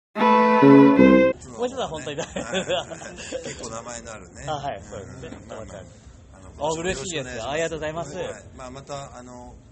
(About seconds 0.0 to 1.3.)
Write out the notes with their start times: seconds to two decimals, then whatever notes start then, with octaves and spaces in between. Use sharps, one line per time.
0.16 A3 B4
0.62 C#3
0.98 C2 C5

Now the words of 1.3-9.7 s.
もう一つは本当に結構名前のあるね。あはい。そうですね。ん。まあまあ。あ嬉しいです。ありがとうございます。はい。まあ、またあの